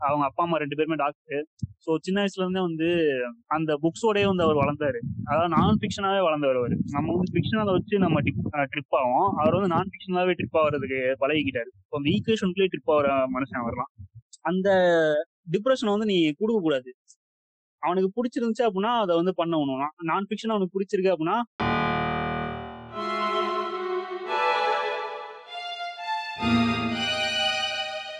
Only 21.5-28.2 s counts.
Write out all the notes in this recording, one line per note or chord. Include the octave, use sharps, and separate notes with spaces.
D#1
G#3 F4 F#4 E5 C6
F#4 G4
A4 B4 D5 E5 G#5 A5
F5
A5
E2 A2 A#3 G4 F5 D#6
D#5 G5 D#6 F#6
D#5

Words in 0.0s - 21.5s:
அவங்க அப்பா அம்மா ரெண்டு பேருமே டாக்டர் ஸோ சின்ன வயசுல இருந்தே வந்து அந்த புக்ஸோடய வந்து அவர் வளர்ந்தாரு. அதாவது நான் ஃபிக்ஷனாவே வளர்ந்தவர் அவர். நம்ம வந்து ஃபிக்ஷனால வச்சு நம்ம ட்ரிப் ஆகும் அவர் வந்து நான் ஃபிக்ஷனாவே ட்ரிப் ஆகிறதுக்கு பழகிக்கிட்டாரு. இப்போ அந்த ஈக்குவேஷனுக்குள்ளே ட்ரிப் ஆகிற மனுஷன் வரலாம் அந்த டிப்ரெஷனை வந்து நீ கொடுக்க கூடாது. அவனுக்கு பிடிச்சிருந்துச்சு அப்படின்னா அதை வந்து பண்ணணும் நான் ஃபிக்ஷன் அவனுக்கு பிடிச்சிருக்கு அப்படின்னா